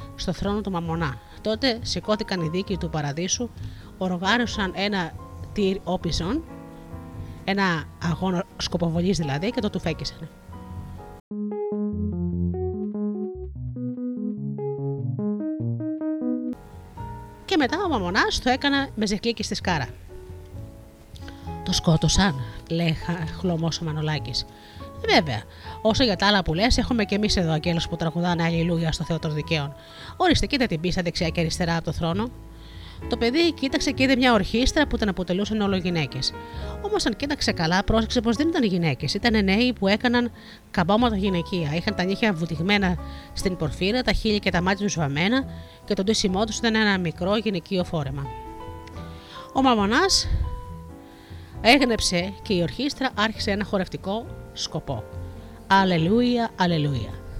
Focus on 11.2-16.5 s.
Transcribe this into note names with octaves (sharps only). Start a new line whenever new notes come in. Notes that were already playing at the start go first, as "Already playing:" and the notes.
G#3
G#4
G#3
F2
F3
F2
F#4
G#3
G#3
F#4
C#2
B2
B3
B3
G#3
C#3
G#4
C#3
A#2
G#3
D#4
A#2
D#4
D#4
B3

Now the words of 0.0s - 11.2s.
στο θρόνο του Μαμονά. Τότε σηκώθηκαν οι δίκοι του παραδείσου, οργάνωσαν ένα τυρ όπισον, ένα αγώνα σκοποβολής δηλαδή, και το του φέκησαν.